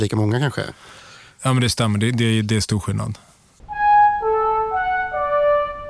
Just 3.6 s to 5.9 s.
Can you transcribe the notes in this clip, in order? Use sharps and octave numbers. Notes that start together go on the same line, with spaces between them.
G#5
A4
F#5
D5